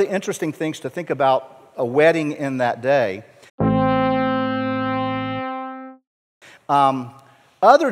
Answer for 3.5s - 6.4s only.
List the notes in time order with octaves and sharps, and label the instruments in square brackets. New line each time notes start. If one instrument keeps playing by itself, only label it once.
[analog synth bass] A1 [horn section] C4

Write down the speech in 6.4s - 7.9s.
um, other